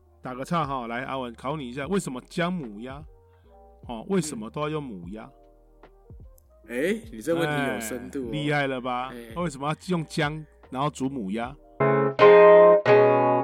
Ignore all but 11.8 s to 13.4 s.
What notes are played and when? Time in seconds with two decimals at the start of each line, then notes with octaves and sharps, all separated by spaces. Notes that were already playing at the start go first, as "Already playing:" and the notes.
Already playing: C#3 E3 A3 C4
12.19 F3 G#3 C4 D#4
12.86 B2 G#3 C#4